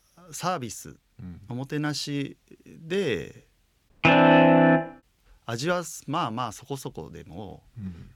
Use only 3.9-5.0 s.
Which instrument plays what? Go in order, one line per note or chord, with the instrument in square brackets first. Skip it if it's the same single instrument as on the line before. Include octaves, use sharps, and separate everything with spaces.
[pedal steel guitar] E3 C4 D4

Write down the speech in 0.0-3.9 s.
サービスうん。おもてなしで